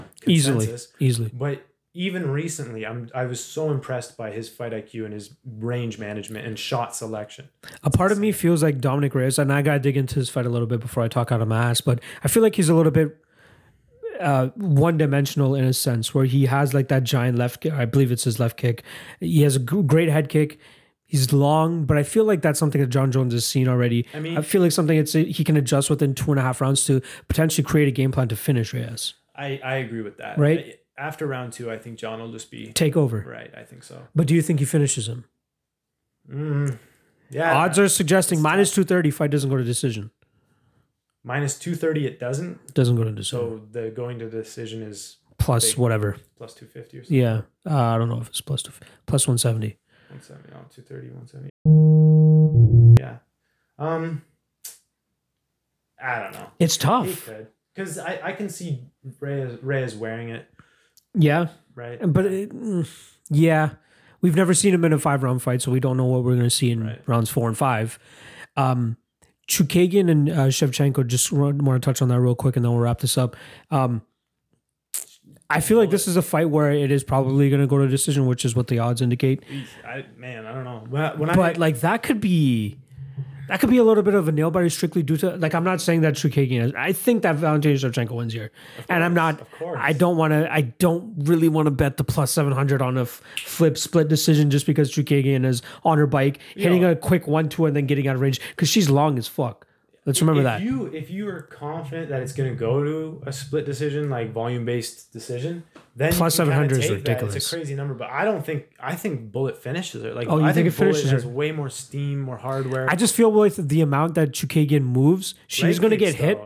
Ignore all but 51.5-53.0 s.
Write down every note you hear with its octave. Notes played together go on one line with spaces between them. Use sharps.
D#3
A#2
G#2
A#2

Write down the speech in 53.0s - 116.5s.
Yeah. Um. I don't know. It's tough. because I I can see Reyes Reyes wearing it Yeah, right. but it, mm, yeah, we've never seen him in a five round fight, so we don't know what we're going to see in Right. rounds four and five. Um, Chookagian and uh, Shevchenko. Just want to touch on that real quick, and then we'll wrap this up. Um, I feel like this is a fight where it is probably going to go to decision, which is what the odds indicate. I man, I don't know. When, when But I like that could be that could be a little bit of a nail biter strictly due to like I'm not saying that Chookagian is I think that Valentin Shevchenko wins here. and I'm not of course. I don't want to I don't really want to bet the plus 700 on a f- flip split decision just because Chookagian is on her bike hitting Yo. a quick 1-2 and then getting out of range cuz she's long as fuck. Let's remember if that. you if you are confident that it's going to go to a split decision, like volume based decision, then Plus kinda 700 is take that. ridiculous. It's a crazy number, but I don't think I think Bullet finishes it. Like Oh, you I think it Bullet finishes has her? way more steam, more hardware. I just feel with the amount that Chookagian moves, she's going to get hit.